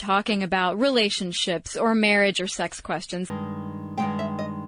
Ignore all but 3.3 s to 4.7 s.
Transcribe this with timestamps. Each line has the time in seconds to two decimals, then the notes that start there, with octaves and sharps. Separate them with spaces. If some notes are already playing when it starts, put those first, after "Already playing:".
Already playing: G2 D#3 G#3
3.98 G2 D#3 G#3 G5
4.19 E5
4.39 D#5